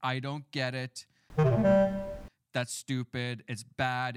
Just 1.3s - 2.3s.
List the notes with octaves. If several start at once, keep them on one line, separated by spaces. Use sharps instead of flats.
D#3
C3
A#2
A3
G3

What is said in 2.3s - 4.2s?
That's stupid. It's bad.